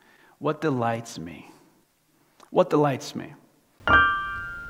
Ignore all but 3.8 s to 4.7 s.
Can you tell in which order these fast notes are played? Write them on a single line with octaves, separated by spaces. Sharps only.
F6 D6 G6